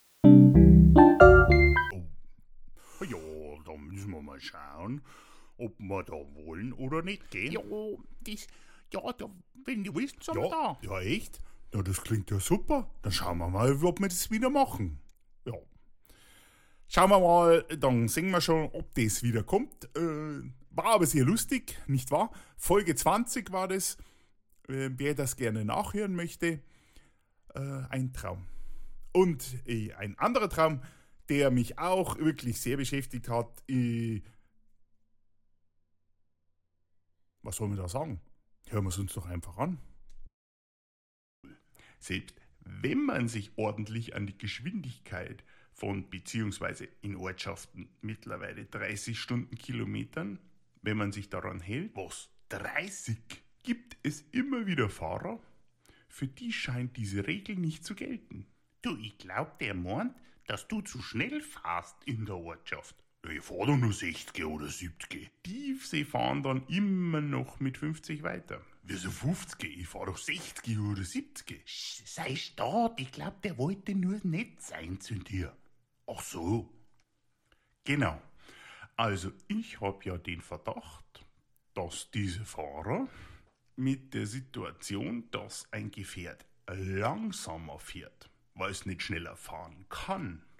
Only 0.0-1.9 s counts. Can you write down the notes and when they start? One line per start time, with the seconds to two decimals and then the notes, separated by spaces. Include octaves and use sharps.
0.24 C3 G3 D4
0.54 C#2 E3 G3
0.96 D4 D#4 F4 G5 A5
1.20 A1 D#2 F#4 D5 F5 F6
1.48 D2 F4 C7
1.76 B5 G6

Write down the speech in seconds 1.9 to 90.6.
Oh, ja, da müssen wir mal schauen, ob wir da wollen oder nicht, gell? Ja, das, ja, da, wenn du willst, sind wir Ja, da. ja, echt? Ja, das klingt ja super. Dann schauen wir mal, ob wir das wieder machen. Ja. Schauen wir mal, dann sehen wir schon, ob das wieder kommt. Äh, war aber sehr lustig, nicht wahr? Folge 20 war das. Äh, wer das gerne nachhören möchte, äh, ein Traum. Und äh, ein anderer Traum, der mich auch wirklich sehr beschäftigt hat. Äh, was soll man da sagen? Hören wir es uns doch einfach an. Selbst wenn man sich ordentlich an die Geschwindigkeit von beziehungsweise in Ortschaften mittlerweile 30 Stundenkilometern, wenn man sich daran hält, was 30, gibt es immer wieder Fahrer, für die scheint diese Regel nicht zu gelten. Du, ich glaub, der meint, dass du zu schnell fahrst in der Ortschaft. Ich fahr doch nur 60 oder 70. Die, sie fahren dann immer noch mit 50 weiter. Wieso 50? Ich fahr doch 60 oder 70. Sch- Sei stark, ich glaub, der wollte nur nett sein zu dir. Ach so. Genau. Also ich habe ja den Verdacht, dass diese Fahrer mit der Situation, dass ein Gefährt langsamer fährt, weil es nicht schneller fahren kann,